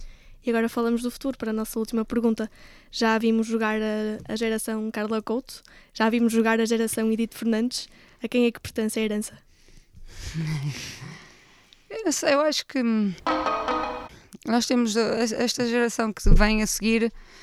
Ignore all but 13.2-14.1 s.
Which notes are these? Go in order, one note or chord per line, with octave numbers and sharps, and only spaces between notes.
F3 D#4 E4
A3 D#5
B3 D#4
G#5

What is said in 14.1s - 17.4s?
nós temos esta geração que vem a seguir,